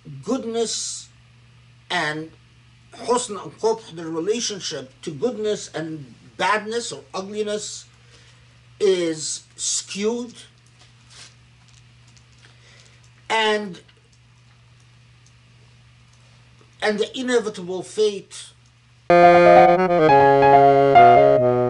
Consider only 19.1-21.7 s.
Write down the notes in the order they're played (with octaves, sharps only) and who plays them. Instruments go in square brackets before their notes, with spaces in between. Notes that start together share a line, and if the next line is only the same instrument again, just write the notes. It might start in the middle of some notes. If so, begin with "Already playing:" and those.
Already playing: [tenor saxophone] F3
[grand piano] F5
F5
D#5
F#5
[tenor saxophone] F3
F#3
F3
D#3
[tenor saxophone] C#3 [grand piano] G#5
[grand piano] G#5
G#5
F5
[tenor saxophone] B2 [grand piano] F5
[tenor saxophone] C#3 [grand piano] D#5
[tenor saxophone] B2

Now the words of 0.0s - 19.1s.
goodness and husn and the relationship to goodness and badness or ugliness is skewed. And and the inevitable fate